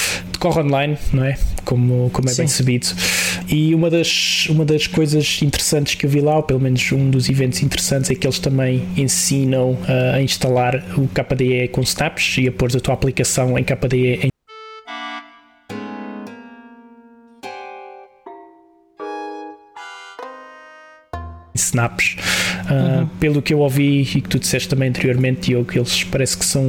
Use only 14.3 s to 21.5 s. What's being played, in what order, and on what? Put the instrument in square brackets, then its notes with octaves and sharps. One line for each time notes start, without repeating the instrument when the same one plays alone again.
[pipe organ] A4
A#3 D4 E5 F#5 B5 D6
[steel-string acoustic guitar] G#3 A3 B3 C#4 D#4
A#3
G4 C5 D5 F#5 G#5
[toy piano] E4 G4 F5
[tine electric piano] D#4 A#4 B4 [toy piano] G#4 [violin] G#5
[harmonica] G4 B4 F5 [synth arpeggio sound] G#5
[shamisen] C4 B4 [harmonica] D#4
[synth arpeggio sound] E2 [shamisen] F4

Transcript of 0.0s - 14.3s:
Decorre online, não é? Como, como é Sim. bem sabido. E uma das, uma das coisas interessantes que eu vi lá, ou pelo menos um dos eventos interessantes, é que eles também ensinam a instalar o KDE com snaps e a pôr a tua aplicação em KDE em